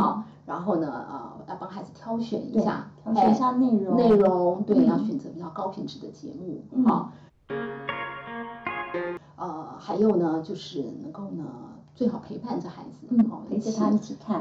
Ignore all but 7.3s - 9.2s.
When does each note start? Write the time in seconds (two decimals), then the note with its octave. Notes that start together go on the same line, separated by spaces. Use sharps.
7.50 C#3 A#3
7.89 F4 A#4 C#5
8.27 A#3
8.67 F4 G#4 C#5
8.94 F3